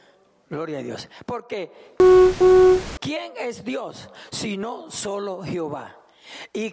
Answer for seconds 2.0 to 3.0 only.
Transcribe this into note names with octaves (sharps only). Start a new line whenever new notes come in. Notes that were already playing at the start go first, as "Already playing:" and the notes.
Already playing: F#4
F#4